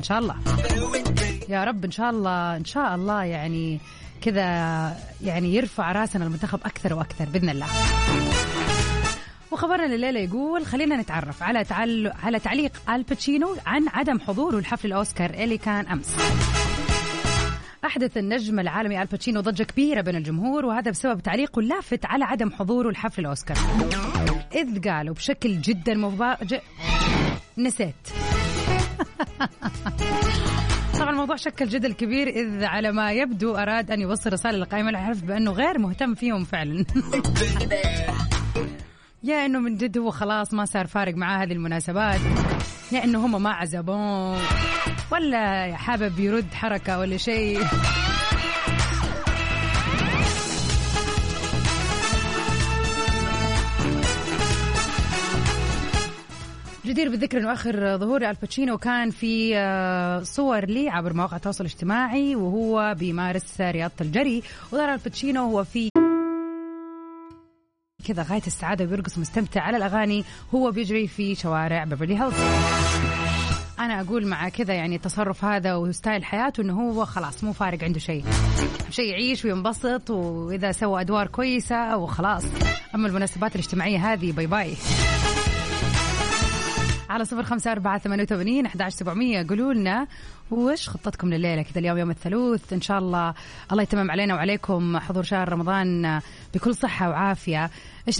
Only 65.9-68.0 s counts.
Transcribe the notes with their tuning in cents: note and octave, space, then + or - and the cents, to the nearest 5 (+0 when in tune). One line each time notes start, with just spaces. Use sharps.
E4 +0